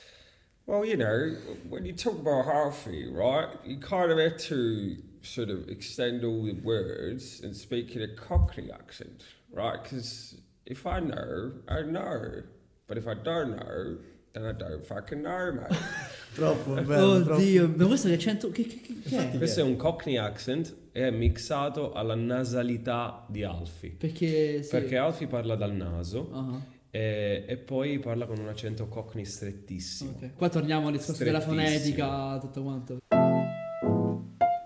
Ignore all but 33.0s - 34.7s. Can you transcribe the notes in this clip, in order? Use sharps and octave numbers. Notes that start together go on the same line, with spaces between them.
C3 F3 A3 E5
A2 F3 G#3 B3
F5